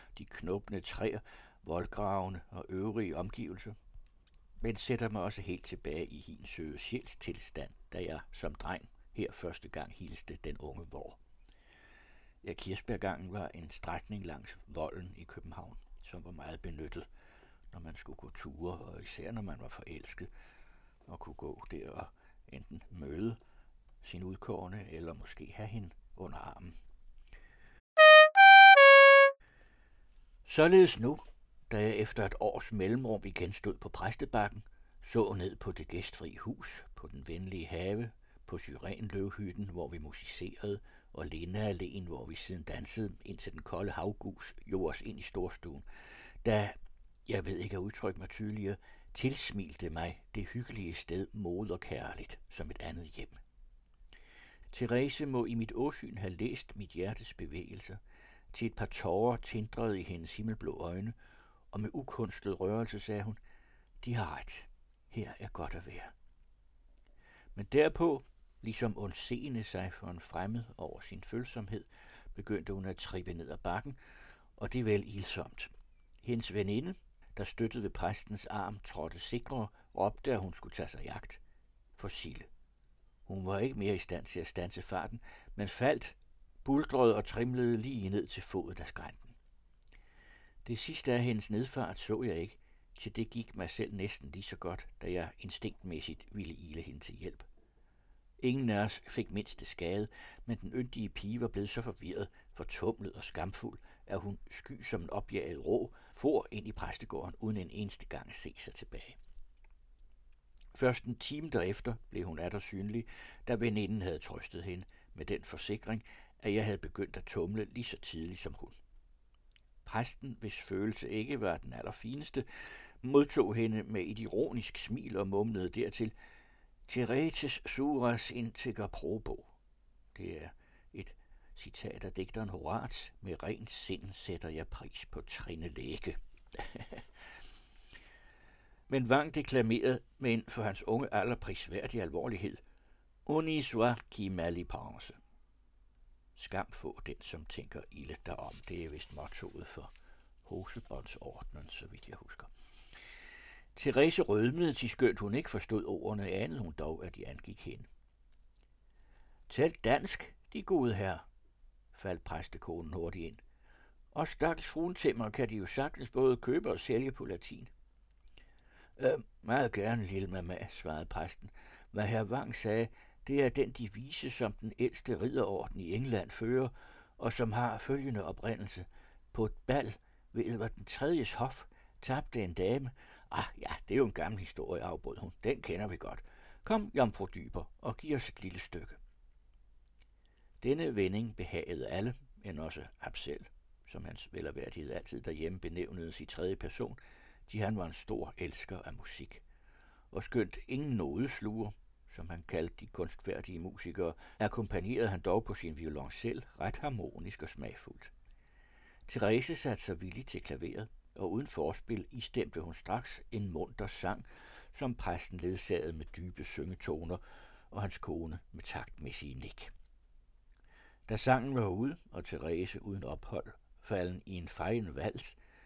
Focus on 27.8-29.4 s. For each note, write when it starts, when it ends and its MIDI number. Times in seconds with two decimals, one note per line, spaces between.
27.99 28.24 75
28.37 28.75 79
28.76 29.26 73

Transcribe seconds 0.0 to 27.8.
de knubne træer, voldgravene og øvrige omgivelser, men sætter mig også helt tilbage i hin søge sjæls tilstand, da jeg som dreng her første gang hilste den unge vor. Ja, Kirsberggangen var en strækning langs volden i København, som var meget benyttet, når man skulle gå ture, og især når man var forelsket, og kunne gå der og enten møde sin udkårende, eller måske have hende under armen.